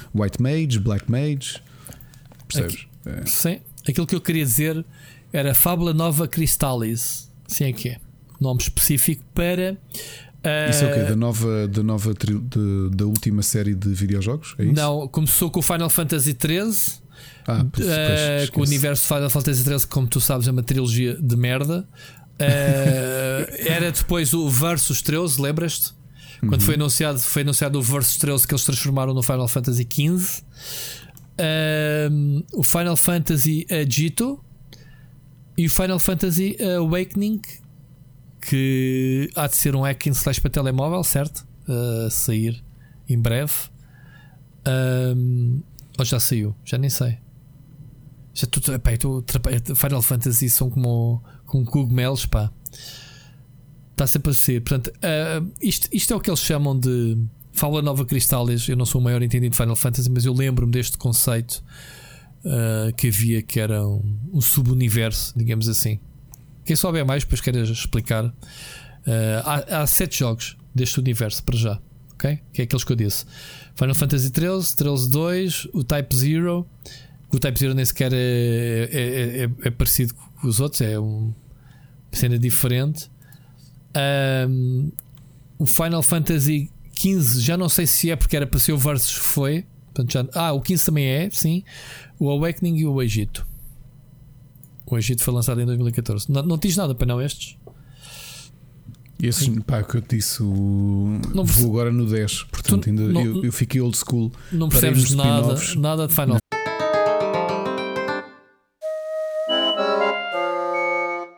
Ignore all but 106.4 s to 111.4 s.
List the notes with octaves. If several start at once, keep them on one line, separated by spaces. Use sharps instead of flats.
A4
E4
D#4
G#4
A3
G3
F3
G3
C4
G5
C5
D4
D#5
G#3 C4 E4 F#7
G3 G#3 C#4 E6
F5
F3 C#5
C#7